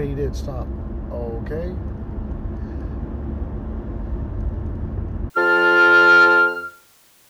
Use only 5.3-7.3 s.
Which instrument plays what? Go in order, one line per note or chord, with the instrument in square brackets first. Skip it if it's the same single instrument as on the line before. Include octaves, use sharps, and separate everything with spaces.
[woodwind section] F2 F4 A5 F6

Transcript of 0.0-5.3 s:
did it stop? Okay.